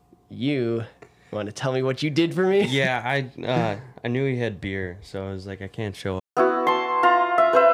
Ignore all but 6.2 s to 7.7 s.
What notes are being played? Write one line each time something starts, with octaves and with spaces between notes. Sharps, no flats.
B3 E4 F#4
A5 C6
F4 A#5
E5
B4 C5 E5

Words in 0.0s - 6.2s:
you want to tell me what you did for me? yeah, I uh, I knew he had beer, so I was like, I can't show